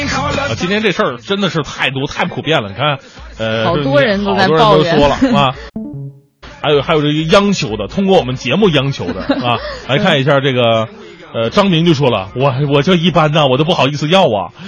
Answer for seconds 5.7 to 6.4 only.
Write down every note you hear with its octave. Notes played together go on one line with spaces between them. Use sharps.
A3
D4
C#3